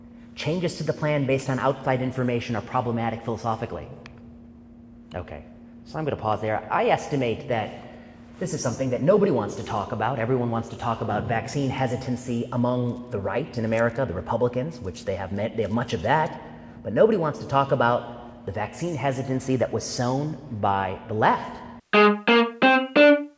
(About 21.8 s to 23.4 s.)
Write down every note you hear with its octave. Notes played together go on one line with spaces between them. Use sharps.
G#3
A#3
C4
D4